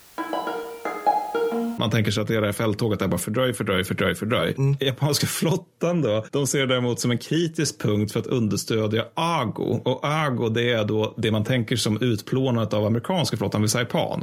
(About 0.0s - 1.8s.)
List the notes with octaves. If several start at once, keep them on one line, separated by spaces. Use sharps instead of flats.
E4
B5
A#4
G#4
G#5
A#4
A#3